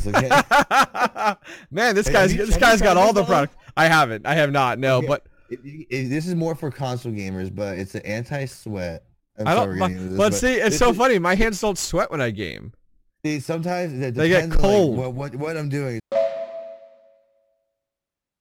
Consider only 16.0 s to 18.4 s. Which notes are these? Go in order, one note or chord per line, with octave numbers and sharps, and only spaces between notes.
C#5 E5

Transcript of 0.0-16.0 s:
Okay. Man, this Hey, guy's you- this guy's got all the one? product. I haven't. I have not. No, Okay. but If you- if- this is more for console gamers, but it's an anti-sweat. I'm I don't. we're But, this, but but see, it's this so is- funny. My hands don't sweat when I game. See, sometimes it They get depends on, like, what, what what I'm doing.